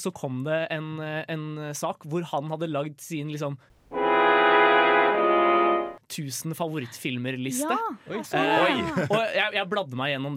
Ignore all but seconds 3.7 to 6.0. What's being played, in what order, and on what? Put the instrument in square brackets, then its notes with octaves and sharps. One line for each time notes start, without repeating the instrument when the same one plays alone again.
[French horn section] C#3 E3 F3 C4 G#4 B4
E2 C#3 G3 G#3 F4 D#5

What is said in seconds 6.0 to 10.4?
1000 favorittfilmer-liste. Ja, Eh, og jeg, jeg bladde meg gjennom